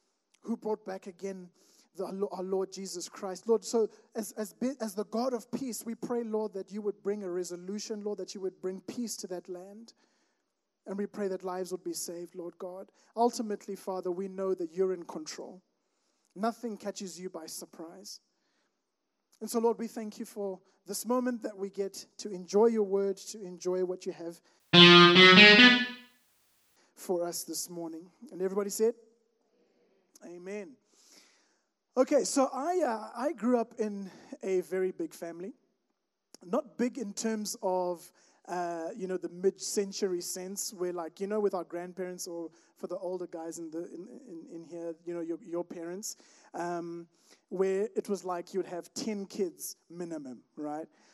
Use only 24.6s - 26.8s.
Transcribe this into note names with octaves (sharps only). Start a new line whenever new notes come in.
F3
F#3
G#3
B3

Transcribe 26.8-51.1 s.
for us this morning. And everybody said, Amen. Okay, so I, uh, I grew up in a very big family. Not big in terms of, uh, you know, the mid-century sense, where like, you know, with our grandparents or for the older guys in, the, in, in, in here, you know, your, your parents, um, where it was like you'd have 10 kids minimum, right?